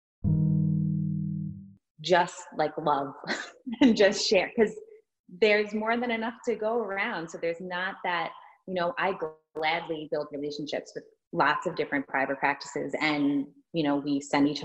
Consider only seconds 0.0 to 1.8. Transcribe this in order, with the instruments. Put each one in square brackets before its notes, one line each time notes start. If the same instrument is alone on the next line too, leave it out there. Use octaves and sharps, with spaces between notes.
[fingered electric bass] G2 D#3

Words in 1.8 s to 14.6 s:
just like love and just share because there's more than enough to go around. So there's not that, you know, I gladly build relationships with lots of different private practices and you know we send each